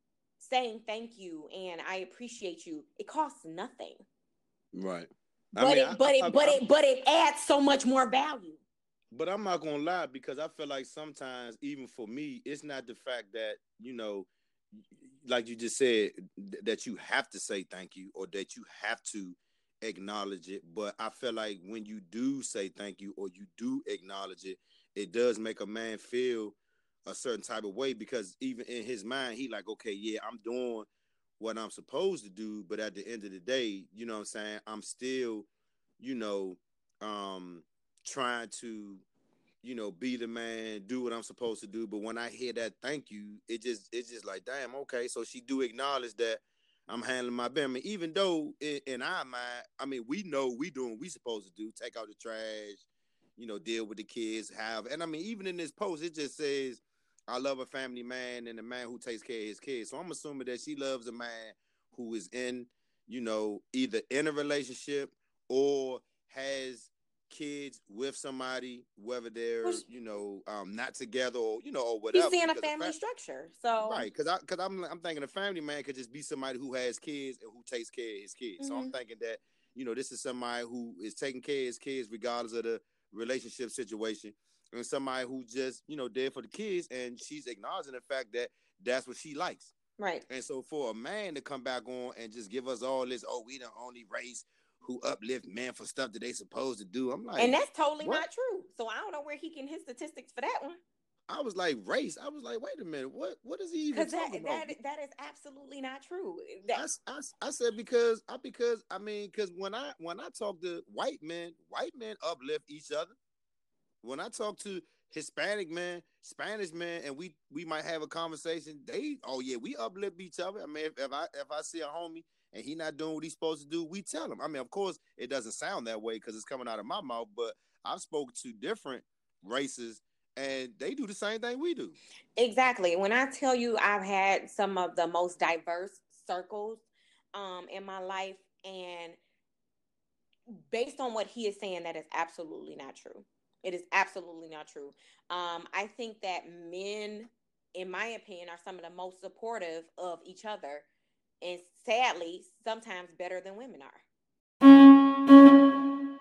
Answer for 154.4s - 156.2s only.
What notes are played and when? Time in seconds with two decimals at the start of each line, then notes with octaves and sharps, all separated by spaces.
154.62 C#4
155.28 C#4